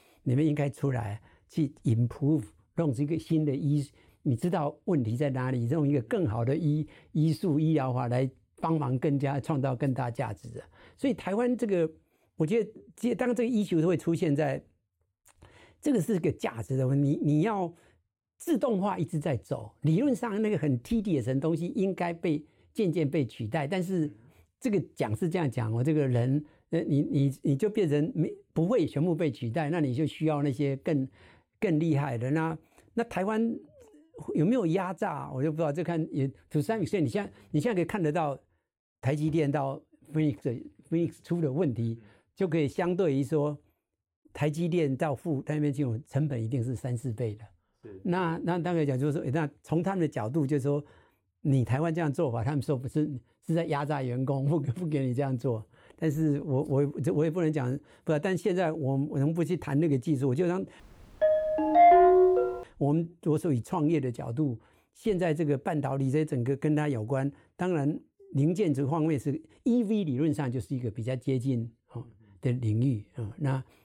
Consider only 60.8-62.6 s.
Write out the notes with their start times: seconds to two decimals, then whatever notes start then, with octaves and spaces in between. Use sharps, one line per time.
61.22 D#5
61.58 D#4
61.75 F5
61.91 F#4
62.36 B4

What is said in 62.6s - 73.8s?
我们着手以创业的角度，现在这个半导体这整个跟它有关，当然零件这方面是 EV 理论上就是一个比较接近啊 的领域啊，那